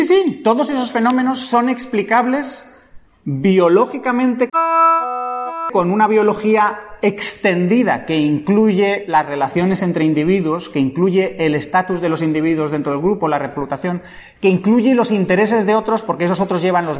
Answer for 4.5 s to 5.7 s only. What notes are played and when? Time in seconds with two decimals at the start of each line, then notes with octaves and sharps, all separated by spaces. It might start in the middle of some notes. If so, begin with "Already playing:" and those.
4.54 E4 E6
5.00 B3
5.46 E4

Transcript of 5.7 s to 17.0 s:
con una biología extendida que incluye las relaciones entre individuos, que incluye el estatus de los individuos dentro del grupo, la reputación, que incluye los intereses de otros porque esos otros llevan los